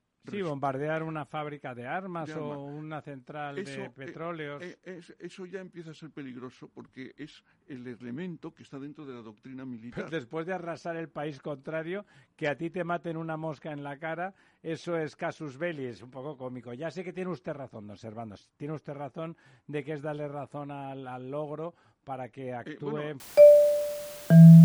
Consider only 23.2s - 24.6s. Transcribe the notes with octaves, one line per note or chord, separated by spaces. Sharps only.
D5
E3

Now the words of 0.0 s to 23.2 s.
Sí, bombardear una fábrica de armas o una central de eh, petróleos. Eh, eso ya empieza a ser peligroso porque es el elemento que está dentro de la doctrina militar. Después de arrasar el país contrario, que a ti te maten una mosca en la cara, eso es casus belli, es un poco cómico. Ya sé que tiene usted razón, don Servando. Tiene usted razón de que es darle razón al, logro para que eh, actúe en